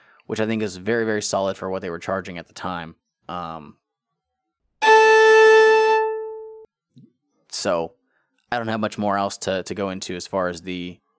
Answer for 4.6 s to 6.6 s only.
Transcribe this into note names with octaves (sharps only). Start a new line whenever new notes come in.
A4 A5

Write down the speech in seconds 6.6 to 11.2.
so I don't have much more else to to go into as far as the